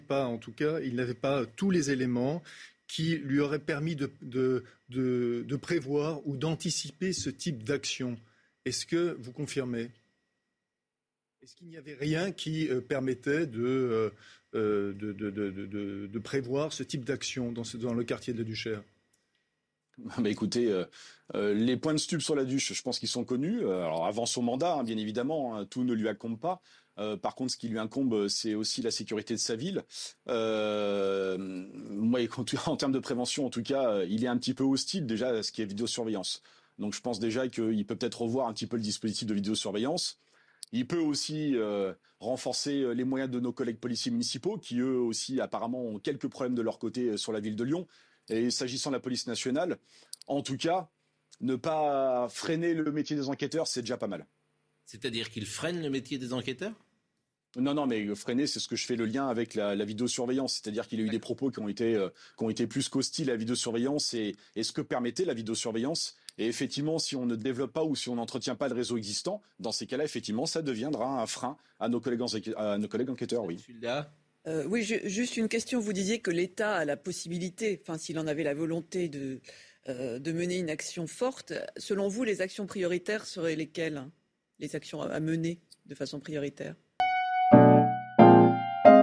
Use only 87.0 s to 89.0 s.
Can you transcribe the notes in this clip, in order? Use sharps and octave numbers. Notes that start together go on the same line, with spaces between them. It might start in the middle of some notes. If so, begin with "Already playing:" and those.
Already playing: F#5
B2 F#3 A3 D4
A#2 F3 G#3 C4 F5 G5
G#3 C4 D#5 F5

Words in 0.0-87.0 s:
pas, en tout cas, il n'avait pas tous les éléments qui lui auraient permis de, prévoir ou d'anticiper ce type d'action. Est-ce que vous confirmez? Est-ce qu'il n'y avait rien qui permettait de, prévoir ce type d'action dans, le quartier de Duchère? Bah écoutez, euh, euh, les points de stup sur la Duche, je pense qu'ils sont connus. Euh, alors avant son mandat, hein, bien évidemment, hein, tout ne lui incombe pas. par contre, ce qui lui incombe, c'est aussi la sécurité de sa ville. moi, en termes de prévention, en tout cas, il est un petit peu hostile déjà à ce qui est vidéosurveillance. Donc, je pense déjà qu'il peut peut-être revoir un petit peu le dispositif de vidéosurveillance. Il peut aussi renforcer les moyens de nos collègues policiers municipaux, qui eux aussi apparemment ont quelques problèmes de leur côté sur la ville de Lyon. Et s'agissant de la police nationale, en tout cas, ne pas freiner le métier des enquêteurs, c'est déjà pas mal. C'est-à-dire qu'ils freinent le métier des enquêteurs? Non, non, mais freiner, c'est ce que je fais le lien avec la, vidéosurveillance. C'est-à-dire qu'il y a eu des propos qui ont été, euh, qui ont été plus qu'hostiles à la vidéosurveillance et, et ce que permettait la vidéosurveillance. Et effectivement, si on ne développe pas ou si on n'entretient pas le réseau existant, dans ces cas-là, effectivement, ça deviendra un frein à nos collègues, à nos collègues enquêteurs, oui. Euh, oui, juste une question. Vous disiez que l'État a la possibilité, enfin s'il en avait la volonté de, euh, mener une action forte. Selon vous, les actions prioritaires seraient lesquelles hein Les actions à mener de façon prioritaire?